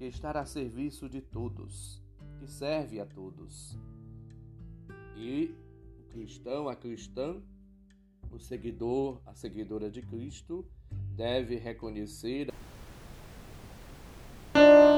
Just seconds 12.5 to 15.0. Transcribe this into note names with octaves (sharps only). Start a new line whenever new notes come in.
F3 D4 D#4 D5